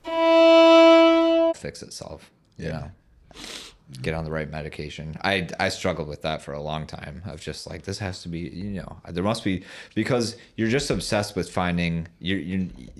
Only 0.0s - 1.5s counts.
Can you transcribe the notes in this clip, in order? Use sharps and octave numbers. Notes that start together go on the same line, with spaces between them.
E4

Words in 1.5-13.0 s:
fix itself. You Yeah. know, get on the right medication. I I struggled with that for a long time. Of just like this has to be, you know, there must be because you're just obsessed with finding you're you